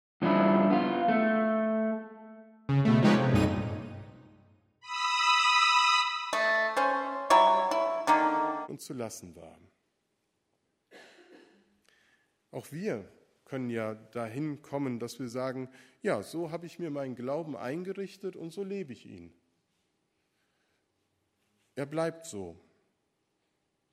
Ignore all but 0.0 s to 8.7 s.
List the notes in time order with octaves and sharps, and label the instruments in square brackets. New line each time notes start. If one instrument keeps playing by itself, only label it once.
[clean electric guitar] G2 F3 C#4 D4 E4
B3 F4
A3
[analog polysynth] C#3
B2 A3
F3 G#3 D#4 G4 B4 C#5
C3
B1 G2 A#2 D#4 D#7
[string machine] B5 D#6 E6
[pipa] A3
C#4 C5
F#3 G3 E4 C#5
E4
D3 D#3 A#3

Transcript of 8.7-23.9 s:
und zu lassen war. Auch wir können ja dahin kommen, dass wir sagen, ja, so habe ich mir meinen Glauben eingerichtet und so lebe ich ihn. Er bleibt so.